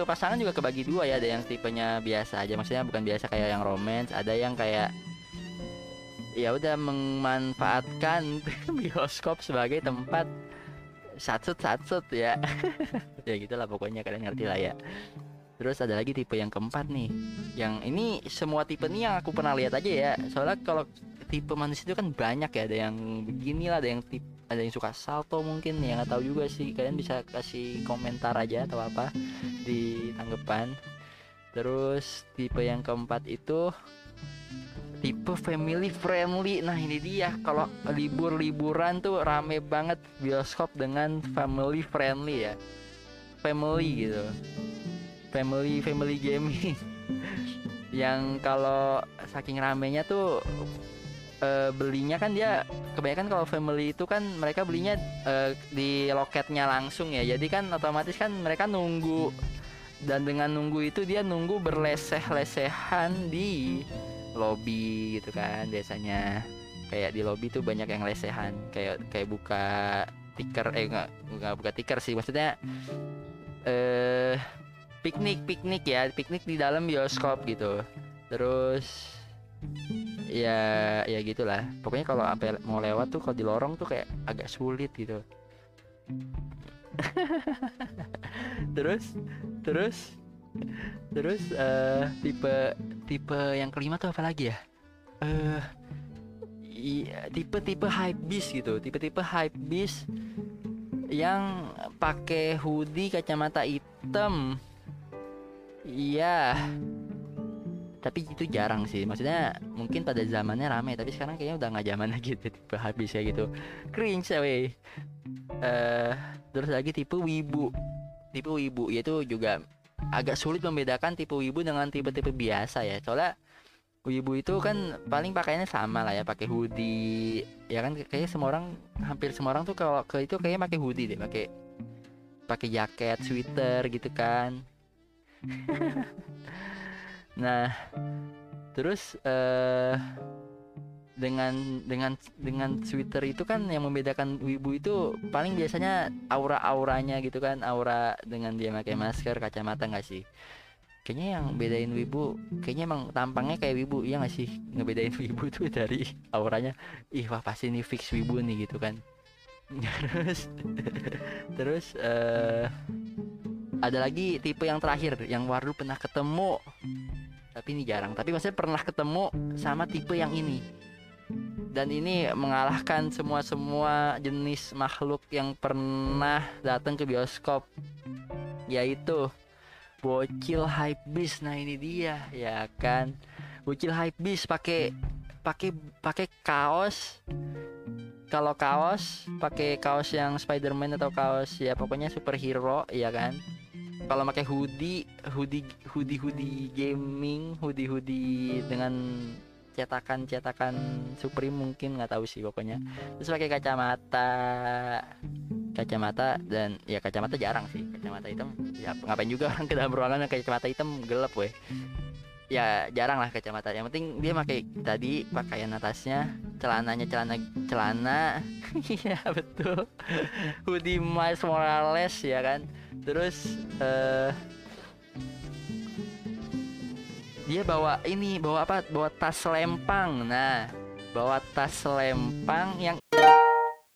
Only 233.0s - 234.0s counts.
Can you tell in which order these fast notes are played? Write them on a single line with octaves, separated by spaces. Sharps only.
A#4 D#5 G5 A#5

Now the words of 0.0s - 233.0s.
pasangan juga kebagi dua ya ada yang tipenya biasa aja maksudnya bukan biasa kayak yang romance ada yang kayak ya udah memanfaatkan bioskop sebagai tempat satsut satsut ya. Ya gitulah pokoknya kalian ngerti lah ya. Terus ada lagi tipe yang keempat nih. Yang ini semua tipe nih yang aku pernah lihat aja ya. Soalnya kalau tipe manusia itu kan banyak ya. Ada yang begini lah ada yang tipe ada yang suka salto mungkin ya. Nggak tahu juga sih. Kalian bisa kasih komentar aja atau apa di tanggapan. Terus tipe yang keempat itu tipe family friendly. Nah ini dia. Kalau libur-liburan tuh rame banget bioskop dengan family friendly ya. Family gitu. Family family gaming. Yang kalau saking ramenya tuh eh, belinya kan dia kebanyakan kalau family itu kan mereka belinya eh, di loketnya langsung ya. Jadi kan otomatis kan mereka nunggu dan dengan nunggu itu dia nunggu berleseh-lesehan di lobby gitu kan biasanya. Kayak di lobby tuh banyak yang lesehan. Kayak kayak buka tiker eh nggak nggak buka tiker sih. Maksudnya eh piknik piknik ya. Piknik di dalam bioskop gitu. Terus ya ya gitulah. Pokoknya kalau sampai mau lewat tuh kalau di lorong tuh kayak agak sulit gitu. Terus terus terus eh tipe tipe yang kelima tuh apa lagi ya? Eh iya, tipe tipe hype beast gitu. Tipe tipe hype beast yang pakai hoodie kacamata hitam. Iya. Tapi itu jarang sih. Maksudnya mungkin pada zamannya rame tapi sekarang kayaknya udah nggak zaman lagi tuh tipe habis ya gitu. Cringe away eh terus lagi tipe wibu. Tipe wibu yaitu juga agak sulit membedakan tipe wibu dengan tipe-tipe biasa ya. Soalnya wibu itu kan paling pakainya sama lah ya pakai hoodie. Ya kan kayaknya semua orang hampir semua orang tuh kalau ke itu kayaknya pakai hoodie deh pakai pakai jaket sweater gitu kan. Nah, terus eh dengan dengan dengan sweater itu kan yang membedakan wibu itu paling biasanya aura-auranya gitu kan, aura dengan dia pakai masker, kacamata nggak sih? Kayaknya yang bedain wibu, kayaknya emang tampangnya kayak wibu, iya nggak sih? Ngebedain wibu tuh dari auranya, ih wah pasti ini fix wibu nih gitu kan. terus terus eh ada lagi tipe yang terakhir yang Wardu pernah ketemu tapi ini jarang tapi maksudnya pernah ketemu sama tipe yang ini dan ini mengalahkan semua semua jenis makhluk yang pernah datang ke bioskop. Yaitu bocil hype beast. Nah ini dia ya kan? Bocil hype beast pakai pakai pakai kaos. Kalau kaos pakai kaos yang Spider-Man atau kaos ya pokoknya superhero ya kan? Kalau pakai hoodie hoodie hoodie hoodie gaming hoodie hoodie dengan cetakan cetakan Supreme mungkin nggak tahu sih pokoknya. Terus pakai kacamata kacamata dan ya kacamata jarang sih. Kacamata hitam ya ngapain juga orang ke dalam ruangan kacamata hitam gelap weh. Ya jarang lah kacamata. Yang penting dia pakai tadi pakaian atasnya celananya celana celana. Iya betul. Hoodie Miles Morales ya kan. Terus eh dia bawa ini bawa apa? Bawa tas lempang. Nah bawa tas lempang yang